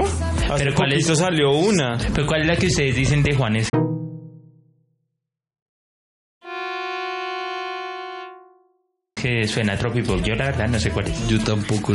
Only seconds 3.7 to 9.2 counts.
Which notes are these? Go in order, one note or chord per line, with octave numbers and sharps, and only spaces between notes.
B2 D#3 E3 D#4
F4 F#4